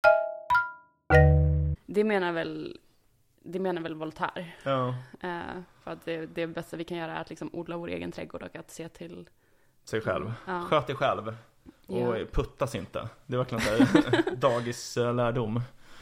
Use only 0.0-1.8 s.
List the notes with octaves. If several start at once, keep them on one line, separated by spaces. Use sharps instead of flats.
D#5 E5 G#5 F6
B5 F6
D#2 D3 B4 D#5 A#6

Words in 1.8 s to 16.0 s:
det menar väl, det menar väl Voltaire. Ja. Eh, för att det, det bästa vi kan göra är att liksom odla vår egen trädgård och att se till... Sig själv. Ja. Sköt dig själv. Och Ja. puttas inte. Det är verkligen så här dagislärdom.